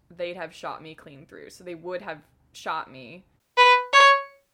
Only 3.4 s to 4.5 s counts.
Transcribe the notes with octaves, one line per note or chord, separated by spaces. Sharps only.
B4
C#5